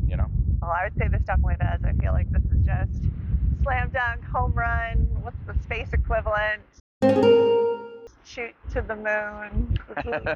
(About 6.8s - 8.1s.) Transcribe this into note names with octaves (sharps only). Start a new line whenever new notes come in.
C4
C#4
G#4
A#4